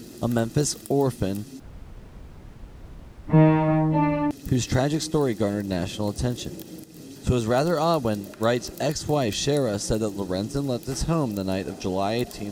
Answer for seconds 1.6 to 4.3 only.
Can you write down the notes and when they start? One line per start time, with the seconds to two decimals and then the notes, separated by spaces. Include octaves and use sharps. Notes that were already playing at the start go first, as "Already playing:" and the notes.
3.30 D#3
3.91 D4